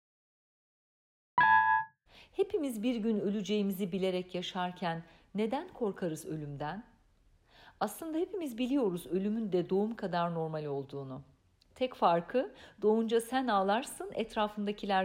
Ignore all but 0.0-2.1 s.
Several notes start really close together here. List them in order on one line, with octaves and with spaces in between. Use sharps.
B5 G#6 A5